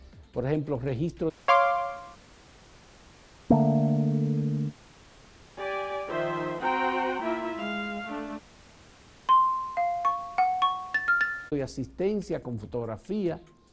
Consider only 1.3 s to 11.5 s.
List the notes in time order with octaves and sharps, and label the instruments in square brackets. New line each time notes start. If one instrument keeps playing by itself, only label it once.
[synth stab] C#5 F5 C6 D6
[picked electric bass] D3 A3 A#3
[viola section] G4 D5 G#5
D#3 F3 C5 E5
C4 F#4 C5 F#5 G5 A#5
A#3 E4 F4 E5
G#3 F5
A3 D4
[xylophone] C6
F5
C#6
F#5
C#6
A6
F6
A6